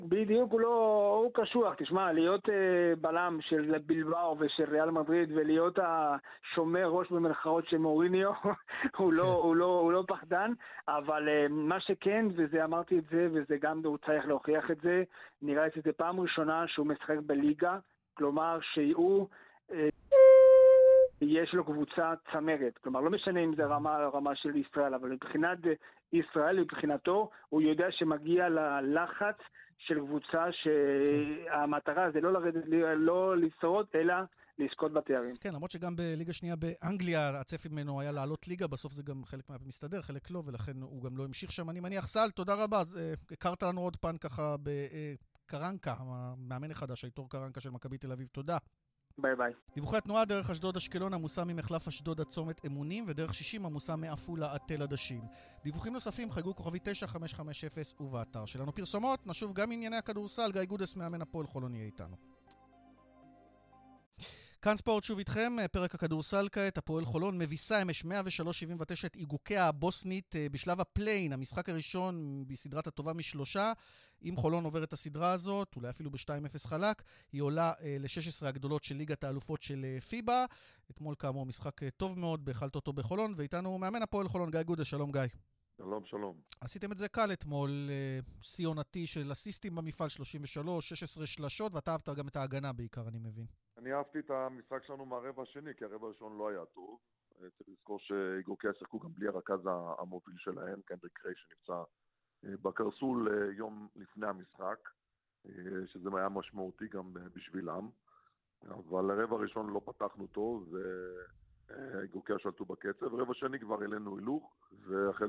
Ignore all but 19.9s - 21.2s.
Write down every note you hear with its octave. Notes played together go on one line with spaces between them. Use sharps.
C#5
C5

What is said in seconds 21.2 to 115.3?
יש לו קבוצה צמרת. כלומר, לא משנה אם זה רמה רמה של ישראל, אבל מבחינת ישראל, מבחינתו, הוא יודע שמגיע ללחץ של קבוצה שהמטרה זה לא לרדת, לא לשרוד, אלא לזכות בתארים. כן, למרות שגם בליגה שנייה באנגליה, הצפי ממנו היה לעלות ליגה, בסוף זה גם חלק מסתדר, חלק לא, ולכן הוא גם לא המשיך שם. אני מניח, סל, תודה רבה. אז, uh, הכרת לנו עוד פן ככה בקרנקה, המאמן החדש, הייטור קרנקה של מכבי תל אביב. תודה. ביי ביי. דיווחי התנועה דרך אשדוד אשקלון עמוסה ממחלף אשדוד עד צומת אמונים ודרך 60 עמוסה מעפולה עד תל עדשים. דיווחים נוספים חייגו כוכבית 9550 ובאתר שלנו פרסומות, נשוב גם ענייני הכדורסל, גיא גודס מאמן הפועל חולון יהיה איתנו. כאן ספורט שוב איתכם, פרק הכדורסל כעת, הפועל חולון מביסה אמש 103-79 את איגוקיה הבוסנית אה, בשלב ה play-in, המשחק הראשון בסדרת הטובה משלושה. אם חולון עובר את הסדרה הזאת, אולי אפילו ב-2-0 חלק, היא עולה אה, ל-16 הגדולות של ליגת האלופות של אה, פיבה. אתמול כאמור משחק טוב מאוד בהחלט אותו בחולון, ואיתנו מאמן הפועל חולון, גיא גודה, שלום גיא. שלום, שלום. עשיתם את זה קל אתמול, שיא עונתי של אסיסטים במפעל 33, 16 שלשות, ואתה אהבת גם את ההגנה בעיקר, אני מבין. אני אהבתי את המשחק שלנו מהרבע השני, כי הרבע הראשון לא היה טוב. אה, צריך לזכור שאיגוקיה שיחקו גם בלי הרכז המוביל שלהם, קנדריק ריי שנפצע אה, בקרסול אה, יום לפני המשחק, שזה היה משמעותי גם בשבילם. אבל הרבע הראשון לא פתחנו טוב, ואיגוקיה שלטו בקצב. רבע שני כבר העלינו הילוך, ואחרי